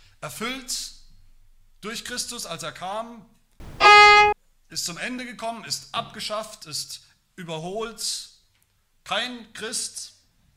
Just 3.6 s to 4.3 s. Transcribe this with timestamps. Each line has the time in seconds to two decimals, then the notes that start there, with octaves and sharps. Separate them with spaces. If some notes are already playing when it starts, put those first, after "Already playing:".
3.81 G#4